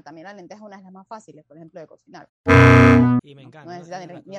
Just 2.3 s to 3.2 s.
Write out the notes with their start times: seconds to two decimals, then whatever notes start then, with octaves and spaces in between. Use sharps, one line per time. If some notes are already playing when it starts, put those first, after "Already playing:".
2.48 F#2 B2 B3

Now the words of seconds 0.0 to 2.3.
También la lenteja es una de las más fáciles, por ejemplo, de cocinar.